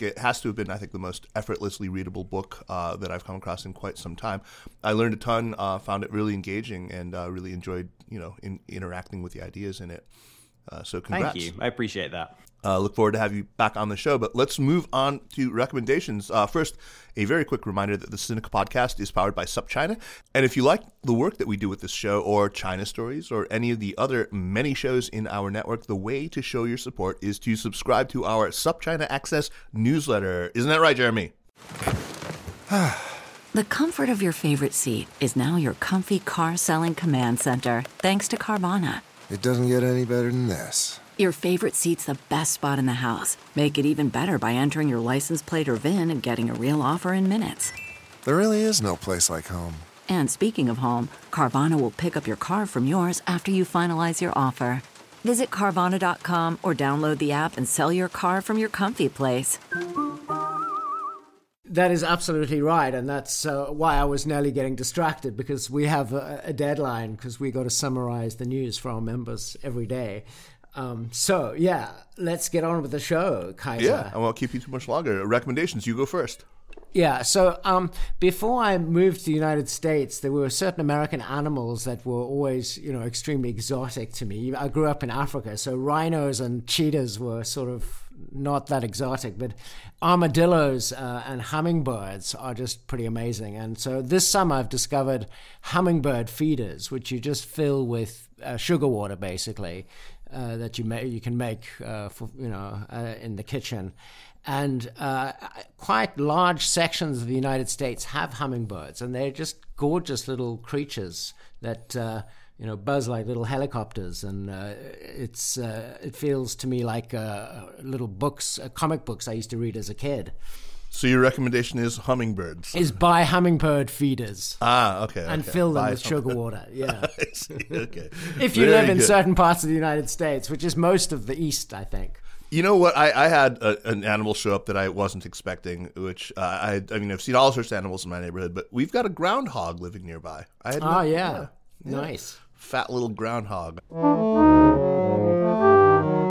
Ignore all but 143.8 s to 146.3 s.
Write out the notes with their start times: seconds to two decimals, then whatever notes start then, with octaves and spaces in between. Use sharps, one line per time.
143.92 E3
144.03 D4
144.13 A3
144.34 D2 D#4
144.56 C#3
144.76 F#3
144.97 G#2
145.18 F3
145.40 A3
145.60 G2 G4
145.81 D#3
146.02 F#3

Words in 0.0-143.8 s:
It has to have been, I think, the most effortlessly readable book uh, that I've come across in quite some time. I learned a ton, uh, found it really engaging, and uh, really enjoyed, you know, in, interacting with the ideas in it. Uh, so, congrats. Thank you. I appreciate that. Uh, look forward to have you back on the show. But let's move on to recommendations. Uh, first, a very quick reminder that the Sinica podcast is powered by SupChina. And if you like the work that we do with this show, or China Stories, or any of the other many shows in our network, the way to show your support is to subscribe to our SupChina Access newsletter. Isn't that right, Jeremy? The comfort of your favorite seat is now your comfy car selling command center, thanks to Carvana. It doesn't get any better than this. Your favorite seat's the best spot in the house. Make it even better by entering your license plate or VIN and getting a real offer in minutes. There really is no place like home. And speaking of home, Carvana will pick up your car from yours after you finalize your offer. Visit Carvana.com or download the app and sell your car from your comfy place. That is absolutely right, and that's uh, why I was nearly getting distracted because we have a, a deadline because we got to summarize the news for our members every day. Um, so yeah, let's get on with the show, Kaiser. Yeah, I won't keep you too much longer. Recommendations, you go first. Yeah, so um, before I moved to the United States, there were certain American animals that were always, you know, extremely exotic to me. I grew up in Africa, so rhinos and cheetahs were sort of not that exotic, but armadillos uh, and hummingbirds are just pretty amazing. And so this summer I've discovered hummingbird feeders, which you just fill with uh, sugar water, basically, uh, that you ma- you can make uh, for you know uh, in the kitchen and uh, quite large sections of the United States have hummingbirds, and they're just gorgeous little creatures that uh, you know buzz like little helicopters, and it's it feels to me like little books, comic books I used to read as a kid. So your recommendation is hummingbirds. Is buy hummingbird feeders ah, okay. and okay. fill them Buy with sugar water. Yeah, okay. if you Very live in good. certain parts of the United States, which is most of the East, I think. You know what? I, I had a, an animal show up that I wasn't expecting. Which uh, I, I mean, I've seen all sorts of animals in my neighborhood, but we've got a groundhog living nearby. I had no- Oh yeah, nice. fat little groundhog.